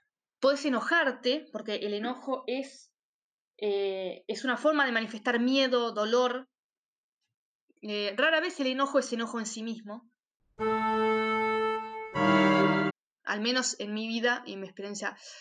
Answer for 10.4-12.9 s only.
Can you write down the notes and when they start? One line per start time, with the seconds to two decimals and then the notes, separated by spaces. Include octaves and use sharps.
10.59 A3 A4
12.15 D#3 G3 E4 C#5 F5 B5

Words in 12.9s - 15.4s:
al menos en mi vida y en mi experiencia,